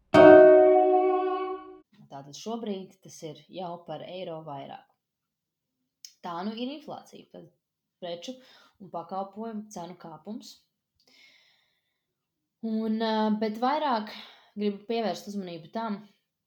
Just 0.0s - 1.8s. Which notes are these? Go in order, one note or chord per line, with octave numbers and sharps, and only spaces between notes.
D#4 F#4 C#5 E5 F#5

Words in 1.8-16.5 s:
Tātad šobrīd tas ir jau par eiro vairāk. Tā nu ir inflācija, tad preču un pakalpojumu cenu kāpums Un, bet vairāk gribu pievērst uzmanību tam,